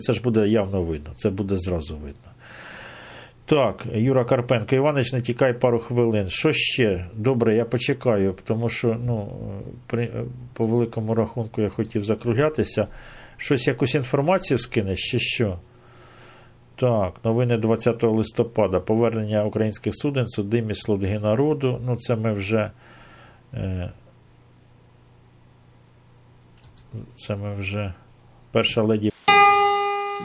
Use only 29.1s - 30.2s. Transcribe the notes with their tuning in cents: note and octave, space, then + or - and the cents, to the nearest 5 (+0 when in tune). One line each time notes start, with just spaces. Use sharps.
G#4 -45